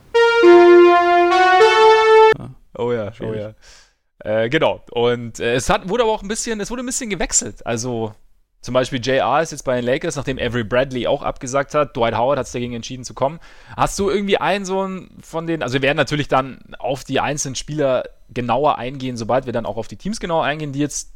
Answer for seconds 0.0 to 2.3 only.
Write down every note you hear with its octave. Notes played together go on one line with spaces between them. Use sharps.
A#4
F4
F#4
A4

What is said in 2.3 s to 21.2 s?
ja. Oh ja, oh ja. Äh, genau. Und äh, es hat, wurde aber auch ein bisschen, es wurde ein bisschen gewechselt. Also zum Beispiel JR ist jetzt bei den Lakers, nachdem Avery Bradley auch abgesagt hat. Dwight Howard hat sich dagegen entschieden zu kommen. Hast du irgendwie einen so einen von den, also wir werden natürlich dann auf die einzelnen Spieler genauer eingehen, sobald wir dann auch auf die Teams genauer eingehen, die jetzt